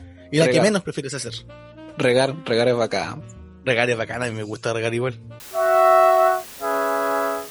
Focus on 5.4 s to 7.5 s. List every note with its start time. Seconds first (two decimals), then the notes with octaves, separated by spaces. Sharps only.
5.52 F#4 E5
6.59 C#4 G#4 B4 E5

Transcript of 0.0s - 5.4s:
Y la que menos prefieres hacer. Regar, regar es bacán. Regar es bacana, a mí me gusta regar igual.